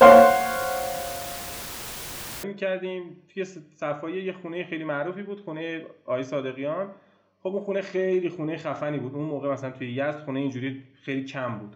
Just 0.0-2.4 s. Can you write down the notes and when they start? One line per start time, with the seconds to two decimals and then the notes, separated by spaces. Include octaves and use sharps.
0.01 C5 C#5 F5 F#5 C6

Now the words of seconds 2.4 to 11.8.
می‌کردیم. توی صفایی یه خونه خیلی معروفی بود خونه آی صادقیان. خب اون خونه خیلی خونه خفنی بود. اون موقع مثلا توی یزد خونه اینجوری خیلی کم بود.